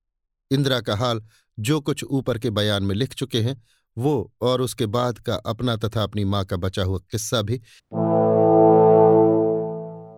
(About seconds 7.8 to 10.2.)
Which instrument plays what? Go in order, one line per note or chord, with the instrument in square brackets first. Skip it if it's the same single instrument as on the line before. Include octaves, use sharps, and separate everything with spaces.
[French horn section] A2 E3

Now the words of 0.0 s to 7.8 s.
इंदिरा का हाल जो कुछ ऊपर के बयान में लिख चुके हैं, वो और उसके बाद का अपना तथा अपनी माँ का बचा हुआ किस्सा भी